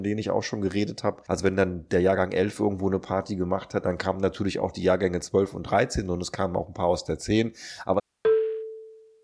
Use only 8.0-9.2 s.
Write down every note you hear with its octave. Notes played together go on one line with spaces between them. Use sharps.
A4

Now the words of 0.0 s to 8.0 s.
denen ich auch schon geredet habe, also wenn dann der Jahrgang 11 irgendwo eine Party gemacht hat, dann kamen natürlich auch die Jahrgänge 12 und 13 und es kamen auch ein paar aus der 10. Aber